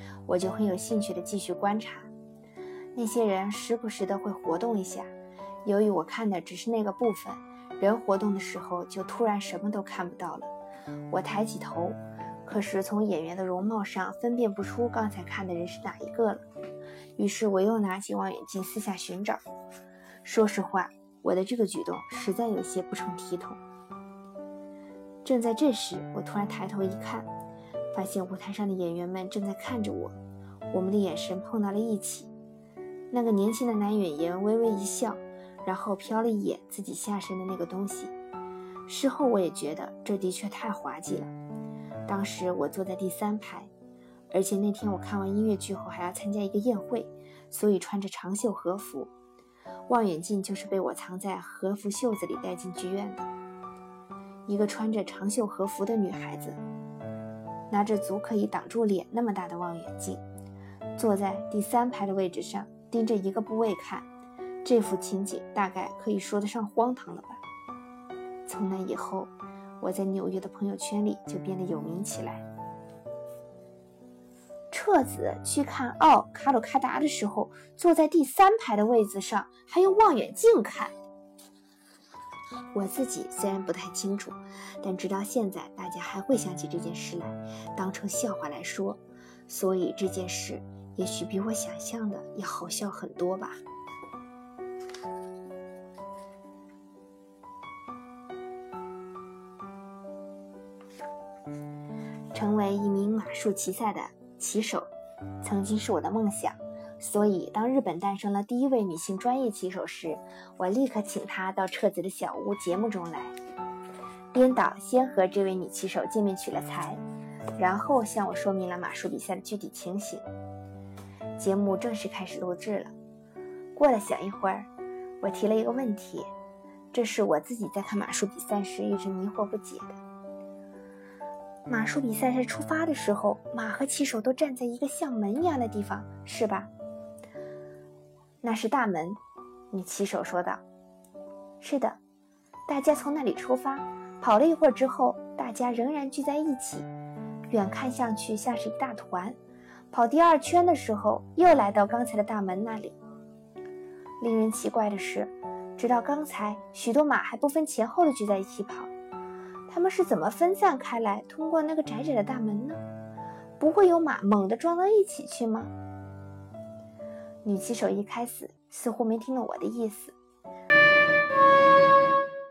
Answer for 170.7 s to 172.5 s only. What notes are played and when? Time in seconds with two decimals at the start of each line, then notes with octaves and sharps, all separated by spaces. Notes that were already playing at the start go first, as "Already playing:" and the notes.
Already playing: D5
171.34 C#5